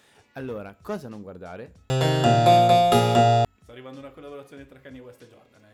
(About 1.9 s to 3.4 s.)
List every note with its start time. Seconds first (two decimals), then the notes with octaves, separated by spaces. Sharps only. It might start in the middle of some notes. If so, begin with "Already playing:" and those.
Already playing: C3 G4
2.01 D#3
2.24 A#2
2.46 F3
2.69 F3
2.92 A#2 G#4
3.15 A#2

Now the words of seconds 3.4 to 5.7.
Sta arrivando una collaborazione tra Kanye West e Jordan, eh?